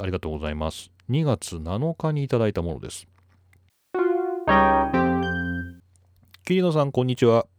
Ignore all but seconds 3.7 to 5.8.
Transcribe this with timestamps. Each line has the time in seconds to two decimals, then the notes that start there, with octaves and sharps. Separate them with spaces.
3.94 F4 F#4
4.48 C#2 G3 D#4 C#5 D#5 G5
4.93 F2 C4 G4
5.23 G6